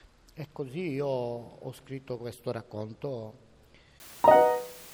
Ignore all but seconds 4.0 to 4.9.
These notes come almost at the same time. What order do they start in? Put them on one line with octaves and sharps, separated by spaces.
A#5 D#5 F#5 B4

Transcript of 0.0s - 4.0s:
E così io ho scritto questo racconto